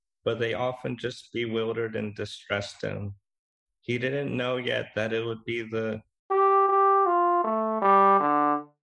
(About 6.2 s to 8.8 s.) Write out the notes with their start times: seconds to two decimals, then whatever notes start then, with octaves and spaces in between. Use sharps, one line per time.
6.31 G4
6.69 G4
7.06 F4
7.44 A3
7.82 G3
8.20 D3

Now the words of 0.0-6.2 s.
but they often just bewildered and distressed him. He didn't know yet that it would be the